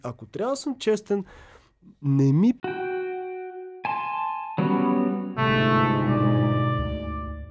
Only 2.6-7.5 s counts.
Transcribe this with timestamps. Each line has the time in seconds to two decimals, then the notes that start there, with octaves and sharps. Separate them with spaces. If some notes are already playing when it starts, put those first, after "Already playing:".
2.64 F#4 G5
3.85 G#5 A5 C6
4.58 F#3 G3 B3 C#4 F#4
5.38 G1 G#2 C3 A3
6.09 B2 D5
6.78 D2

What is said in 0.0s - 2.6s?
ако трябва да съм честен, не ми